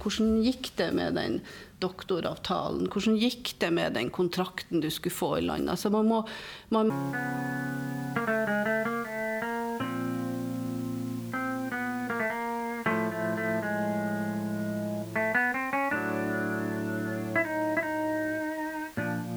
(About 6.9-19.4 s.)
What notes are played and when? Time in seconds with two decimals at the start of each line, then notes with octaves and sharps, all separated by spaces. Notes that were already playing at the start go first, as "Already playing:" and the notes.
Already playing: C#3 F3
7.13 B3
8.16 A#3
8.27 A3
8.47 G#3
8.66 A3
8.85 A#3
9.05 A3
9.42 A#3
9.80 A#2 F3 C4
11.33 C4
11.72 B3
12.10 A#3
12.20 A3
12.30 A#3
12.86 A2 F3 A3
13.12 A3
13.37 A3
13.63 G#3
15.16 A3
15.35 B3
15.54 C4
15.73 C#4
15.91 A2 F#3 D4
17.36 E4
17.45 D#4
17.77 E4
17.83 D#4
18.97 A#2 F3 D4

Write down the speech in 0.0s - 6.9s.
hvordan gikk det med den doktoravtalen? Hvordan gikk det med den kontrakten du skulle få i land? Altså man, må, man